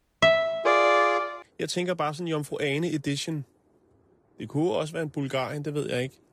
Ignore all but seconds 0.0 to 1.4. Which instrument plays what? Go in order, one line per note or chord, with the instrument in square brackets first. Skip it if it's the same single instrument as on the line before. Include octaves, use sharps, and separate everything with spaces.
[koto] E5
[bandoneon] F4 G#4 [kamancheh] D5